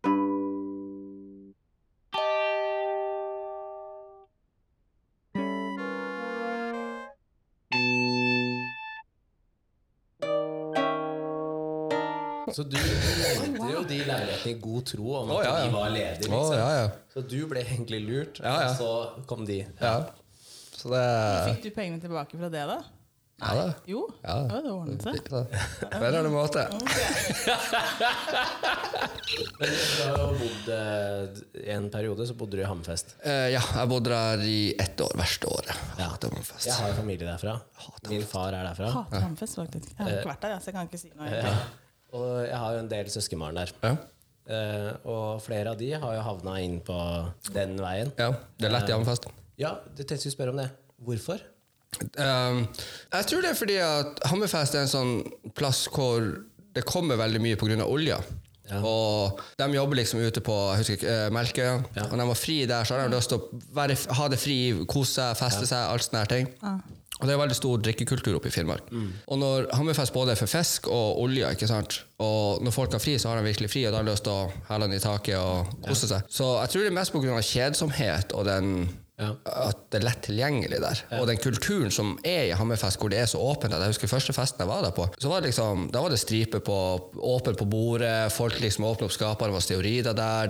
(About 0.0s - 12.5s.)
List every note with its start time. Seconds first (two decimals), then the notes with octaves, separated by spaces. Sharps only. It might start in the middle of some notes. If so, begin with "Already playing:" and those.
0.04 G2 B4
2.14 G4 D#5 A5
5.35 G3 C#4 A4 D5 E5 B5
5.78 G#1 F4 A#4 B4 G#5 C#6
6.17 A#3
6.73 C5 C#5 D#5 G#5
7.72 B2 A5
10.22 D#3 D5
10.75 C#4 E5 G5
11.90 D4 A#4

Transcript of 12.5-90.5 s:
Så du leide jo de leilighetene i god tro om at oh, ja, ja. de var ledige. Liksom. ja, ja. Så du ble egentlig lurt, Ja, ja. og så kom de. Ja. Så det Fikk du pengene tilbake fra det, da? Ja da. Jo, Ja. ja, det ordnet seg. På en eller annen måte. Men du har bodd eh, en periode så bodde du i Hammerfest. Uh, ja, jeg bodde der i ett år. Verste året. Ja. Jeg har familie derfra. Min far er derfra. Hater Hammerfest, faktisk. Jeg har ikke vært der, så jeg kan ikke si noe. Ja. Og jeg har jo en del søskenbarn der. Ja. Uh, og flere av de har jo havna inn på den veien. ja. Det er lett i Hammerfest. Ja, det tenkte jeg skulle spørre om det. Hvorfor? Um, jeg tror det er fordi at Hammerfest er en sånn plass hvor det kommer veldig mye pga. olja. Ja. Og de jobber liksom ute på jeg husker ikke, eh, Melkøya. Ja. Og når de var fri der, så har de lyst til å være, ha det fri, kose seg, feste seg, alt sånne her ting. Og det er veldig stor drikkekultur oppe i Finnmark. Og når Hammerfest både er for fisk og olje, ikke sant? og når folk har fri, så har de virkelig fri, og da har de lyst til å hælene i taket og kose seg. Så jeg tror det er mest pga. kjedsomhet og den Ja. at det er lett tilgjengelig der. Og den kulturen som er i Hammerfest, hvor det er så åpent. Jeg husker første festen jeg var der på, så var det liksom, da var det striper på, åpent på bordet, folk liksom åpnet opp skapene, det var steorider der.